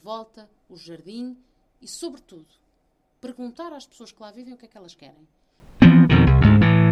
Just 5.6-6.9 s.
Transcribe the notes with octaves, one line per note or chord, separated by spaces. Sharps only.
E3 F3 B3 C4
F2 B2 D#3
C2
D2 G#2
A2 E3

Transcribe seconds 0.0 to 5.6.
volta, o jardim e, sobretudo, perguntar às pessoas que lá vivem o que é que elas querem